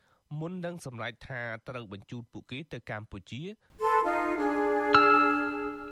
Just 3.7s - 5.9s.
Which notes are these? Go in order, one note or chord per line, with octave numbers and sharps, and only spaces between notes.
A4 B4 C6
D#4 F4
D4 G#4
E6 F6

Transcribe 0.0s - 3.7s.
មុននឹងសម្រេចថាត្រូវបញ្ជូនពួកគេទៅកម្ពុជា